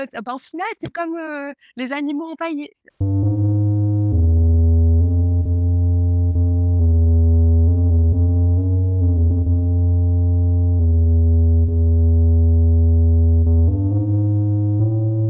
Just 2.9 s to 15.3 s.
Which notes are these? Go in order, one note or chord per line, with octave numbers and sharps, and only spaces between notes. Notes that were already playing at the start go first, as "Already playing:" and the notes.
G2
G#2
E2
F2
F2
F2
E2
F2
E2
F2
F#2
F2
E2
F2
F2
E2
E2
E2
G2
G#2
A2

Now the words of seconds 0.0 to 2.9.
Euh, bah, au final, c'est comme euh, les animaux empaillés.